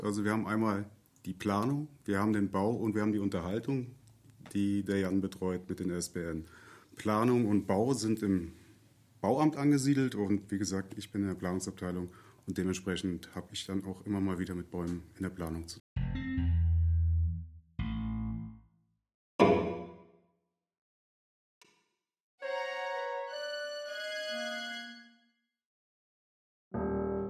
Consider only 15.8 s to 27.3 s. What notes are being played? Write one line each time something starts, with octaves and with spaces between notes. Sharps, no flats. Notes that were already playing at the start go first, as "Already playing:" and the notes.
F1
C4
E2
A1
E2 G2 E3 F3
C5 C#5 F#5 A#5
B4
D5 F#6
D#5 F#6 G#6 C7
A#3
D#1 G3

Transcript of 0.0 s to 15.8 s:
Also wir haben einmal die Planung, wir haben den Bau und wir haben die Unterhaltung, die der Jan betreut mit den SBN. Planung und Bau sind im Bauamt angesiedelt und wie gesagt, ich bin in der Planungsabteilung und dementsprechend habe ich dann auch immer mal wieder mit Bäumen in der Planung zu